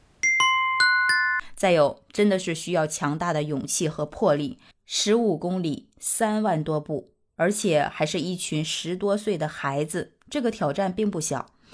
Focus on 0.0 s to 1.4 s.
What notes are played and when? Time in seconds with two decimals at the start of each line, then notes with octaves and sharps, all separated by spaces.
0.23 C7
0.40 C6
0.80 F#6
1.09 A6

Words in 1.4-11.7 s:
再有，真的是需要强大的勇气和魄力。十五公里，三万多步，而且还是一群十多岁的孩子，这个挑战并不小。